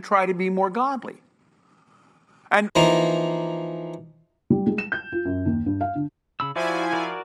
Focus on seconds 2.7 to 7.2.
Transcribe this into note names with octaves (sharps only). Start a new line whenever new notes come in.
E3 F3 A#3 D#4
G3
G#3
E7
G6
F4
F#2
D#2
G2
F5
D3
C#3 B5 E6
F3 E4 F#4 D5 G#5
F#4 A#4 D5